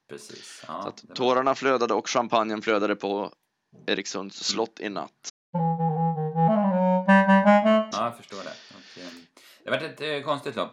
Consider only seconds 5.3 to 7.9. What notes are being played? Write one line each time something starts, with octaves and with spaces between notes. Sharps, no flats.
F3
E3
E3
D#3
E3
D#3
E3
A3
G#3
G3
F#3
G3
G3
G#3
A3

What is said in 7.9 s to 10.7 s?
Ja, jag förstår det. Och, eh, det varit ett eh, konstigt lopp.